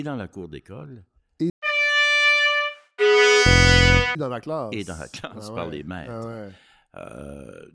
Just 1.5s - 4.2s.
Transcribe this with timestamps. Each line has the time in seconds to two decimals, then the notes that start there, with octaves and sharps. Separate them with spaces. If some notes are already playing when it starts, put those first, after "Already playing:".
1.64 D5
2.99 B3 G#4
3.45 F1 B4